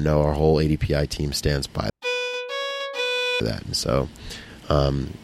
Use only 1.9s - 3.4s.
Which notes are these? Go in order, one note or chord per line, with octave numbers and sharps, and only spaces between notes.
B4
C#5
B4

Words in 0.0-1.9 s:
know our whole ADPI team stands by